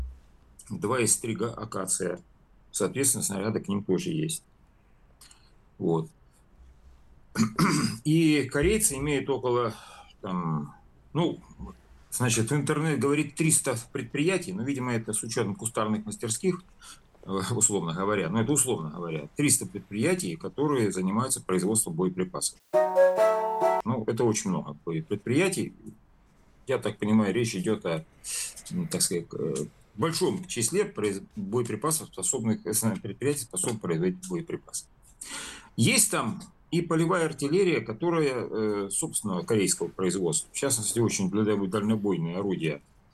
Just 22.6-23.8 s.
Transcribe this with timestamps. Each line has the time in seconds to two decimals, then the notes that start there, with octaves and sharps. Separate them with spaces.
22.74 F#3 D#5
22.96 C#5
23.17 A3 E5
23.61 F#3 E5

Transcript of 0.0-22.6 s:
2,3 акация. Соответственно, снаряды к ним тоже есть. Вот. И корейцы имеют около, там, ну, значит, интернет говорит 300 предприятий, но, видимо, это с учетом кустарных мастерских, э, условно говоря, но это условно говоря, 300 предприятий, которые занимаются производством боеприпасов.